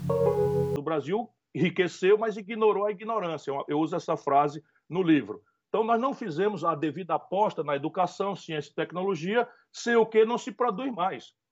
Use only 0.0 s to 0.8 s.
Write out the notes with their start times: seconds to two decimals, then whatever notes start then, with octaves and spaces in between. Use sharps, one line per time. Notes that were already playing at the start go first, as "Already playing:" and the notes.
Already playing: F#2 C#3 F3
0.10 A#4 C#5
0.26 G#4 B4
0.42 F#2 C#3 F3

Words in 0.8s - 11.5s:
O Brasil enriqueceu, mas ignorou a ignorância. Eu uso essa frase no livro. Então, nós não fizemos a devida aposta na educação, ciência e tecnologia, sem o que não se produz mais.